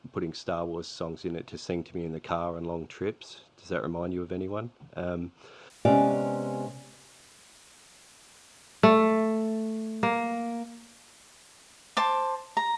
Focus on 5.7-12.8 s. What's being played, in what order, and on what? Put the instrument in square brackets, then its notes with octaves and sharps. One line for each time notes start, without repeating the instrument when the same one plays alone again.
[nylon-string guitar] C3 G#3 B3 C#4 G4 D5
[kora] A3
A#3
[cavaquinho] C5 A5 D6
A#5